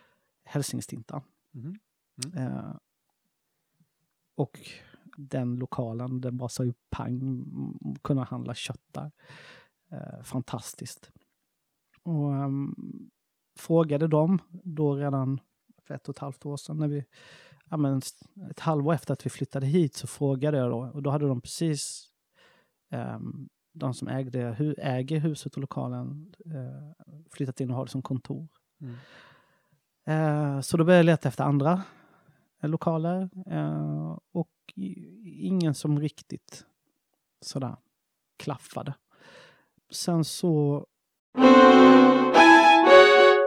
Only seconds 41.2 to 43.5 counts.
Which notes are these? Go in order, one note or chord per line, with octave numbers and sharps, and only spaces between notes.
D3 B3 C4 F#4 A4 C5
E4 G#5 A5
F#4 G#4 C#5 F#5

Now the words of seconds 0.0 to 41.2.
Hälsingestintan. Mm. Mm. Eh, och den lokalen, den bara sa ju pang, kunna handla kött där. Eh, fantastiskt. Och um, frågade dem då redan för ett och ett halvt år sedan när vi, ja men ett halvår efter att vi flyttade hit så frågade jag då och då hade de precis um, de som ägde, hu, äger huset och lokalen uh, flyttat in och har det som kontor. Mm. Uh, så då började jag leta efter andra lokaler uh, och ingen som riktigt sådär klaffade. Sen så